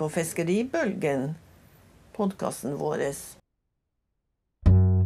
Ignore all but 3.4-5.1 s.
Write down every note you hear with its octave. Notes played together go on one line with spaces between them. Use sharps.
F#2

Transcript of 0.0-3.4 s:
på Fiskeribølgen, podkasten vår,